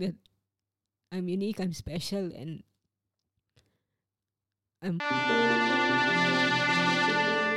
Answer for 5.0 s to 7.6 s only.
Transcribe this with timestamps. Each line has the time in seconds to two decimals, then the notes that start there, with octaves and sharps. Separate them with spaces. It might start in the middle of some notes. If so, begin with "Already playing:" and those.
Already playing: D4
5.10 C3
5.29 A#3
5.50 F4
5.69 C4
5.89 C3
6.08 F3
6.28 C4
6.48 C3
6.69 F3
6.88 C4
7.08 A3 D4
7.27 A3